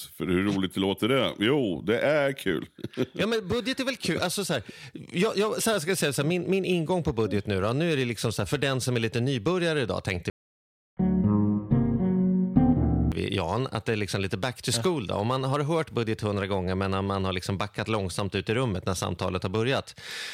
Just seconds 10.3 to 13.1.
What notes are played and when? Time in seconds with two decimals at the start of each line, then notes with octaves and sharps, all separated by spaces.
10.99 D2 F#3
11.24 G#2
11.71 G1 C3 A#3
12.00 F#3
12.56 D#1 D3 B3 C4
12.76 D2 A#2 D3 E3